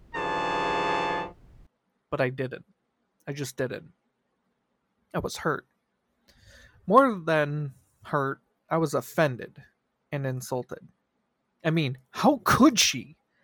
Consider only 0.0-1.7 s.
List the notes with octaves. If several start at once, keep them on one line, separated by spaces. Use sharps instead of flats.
G2 C#3 E3 F3 G#4 A5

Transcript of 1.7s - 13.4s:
But I didn't. I just didn't. I was hurt. More than hurt, I was offended and insulted. I mean, how could she?